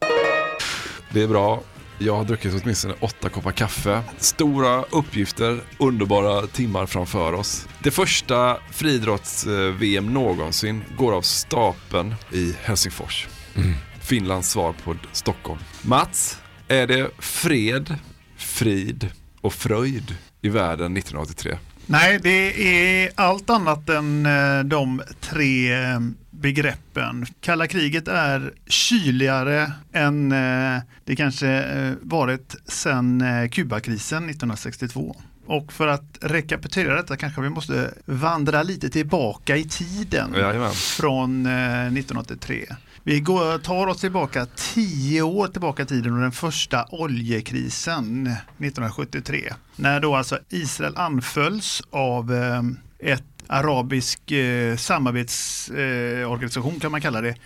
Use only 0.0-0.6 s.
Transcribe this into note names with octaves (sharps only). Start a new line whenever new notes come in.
D#5
A#4
C#5
D#5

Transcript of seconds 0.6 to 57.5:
Det är bra. Jag har druckit åtminstone åtta koppar kaffe. Stora uppgifter, underbara timmar framför oss. Det första friidrotts-VM någonsin går av stapeln i Helsingfors. Finlands svar på Stockholm. Mats, är det fred, frid och fröjd i världen 1983? Nej, det är allt annat än eh, de tre eh, begreppen. Kalla kriget är kyligare än eh, det kanske varit sedan Kubakrisen 1962. Och för att rekapitulera detta kanske vi måste vandra lite tillbaka i tiden Jajamän. från eh, 1983. Vi går, tar oss tillbaka tio år tillbaka i tiden och den första oljekrisen 1973. När då alltså Israel anfölls av eh, ett arabisk eh, samarbetsorganisation eh, kan man kalla det.